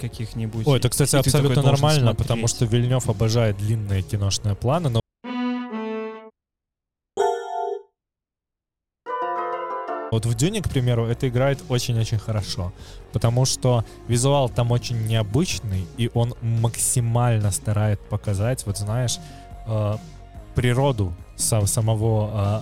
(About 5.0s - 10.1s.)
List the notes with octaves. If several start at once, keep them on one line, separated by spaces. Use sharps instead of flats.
B3
A3
G4 G#4 A#4 F5 F#5 A5
A#4 B4 D5
F3 A5 A#5
A4 B4 C5 D#5
B4 E5 F5
G4 C5
A3 D4 F4 A4